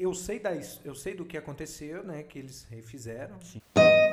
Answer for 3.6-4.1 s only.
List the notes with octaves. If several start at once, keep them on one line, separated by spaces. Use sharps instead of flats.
E2 D#5